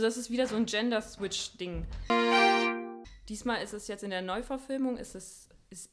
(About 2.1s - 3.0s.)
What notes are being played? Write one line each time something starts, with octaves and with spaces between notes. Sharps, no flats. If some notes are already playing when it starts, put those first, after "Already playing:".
Already playing: A#3 F4
G4 G5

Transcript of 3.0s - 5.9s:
Diesmal ist es jetzt in der Neuverfilmung, ist es, ist